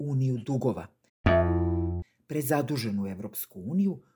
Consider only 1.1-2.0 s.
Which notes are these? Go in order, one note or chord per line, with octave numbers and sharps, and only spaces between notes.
F2 E5
E4